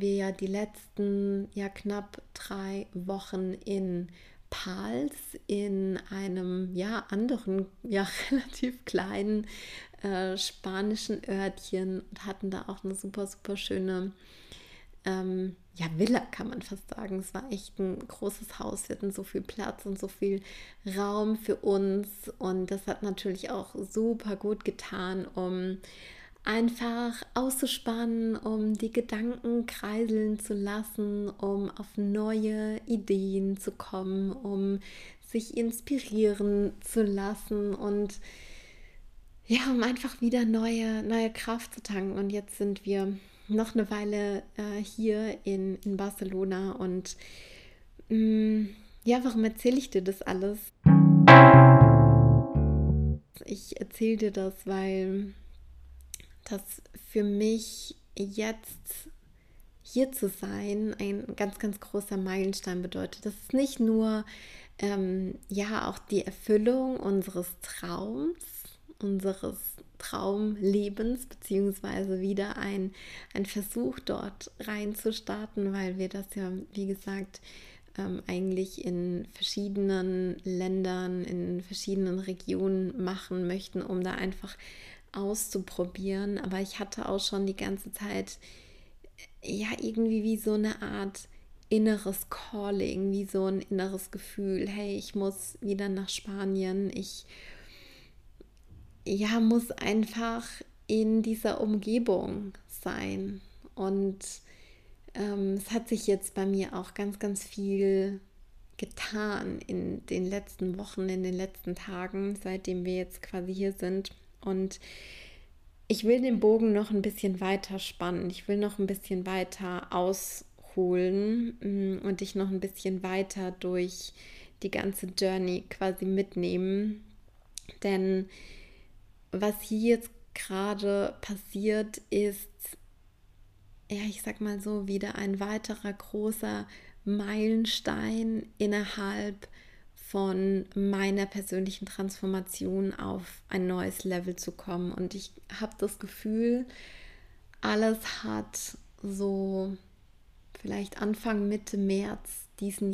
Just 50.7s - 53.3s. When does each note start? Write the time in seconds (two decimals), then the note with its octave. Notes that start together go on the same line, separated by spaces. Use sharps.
50.86 D#3 F#3 C#4
51.28 C3 C4 C#4 E4
51.53 C3
51.80 D2 A#2 D3
52.55 D2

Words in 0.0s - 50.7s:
wir ja die letzten ja knapp drei Wochen in Pals in einem ja anderen, ja relativ kleinen äh, spanischen Örtchen und hatten da auch eine super, super schöne ähm, ja, Villa kann man fast sagen. Es war echt ein großes Haus. Wir hatten so viel Platz und so viel Raum für uns. Und das hat natürlich auch super gut getan, um einfach auszuspannen, um die Gedanken kreiseln zu lassen, um auf neue Ideen zu kommen, um sich inspirieren zu lassen und ja, um einfach wieder neue, neue Kraft zu tanken. Und jetzt sind wir noch eine Weile äh, hier in, in Barcelona und mh, mm, ja, warum erzähle ich dir das alles?